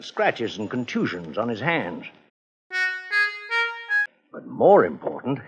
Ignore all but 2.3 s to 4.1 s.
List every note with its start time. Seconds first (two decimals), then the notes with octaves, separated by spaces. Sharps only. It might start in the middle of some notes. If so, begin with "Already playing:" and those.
2.73 F#4
3.12 G#4
3.51 A#4
3.90 G#5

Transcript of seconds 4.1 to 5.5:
But more important,